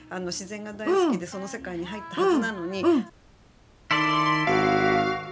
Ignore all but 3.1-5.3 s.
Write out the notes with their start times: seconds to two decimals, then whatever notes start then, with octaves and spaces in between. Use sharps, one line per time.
3.91 D#3 E4 A4 D5 C6
4.47 G#1 F#4 F5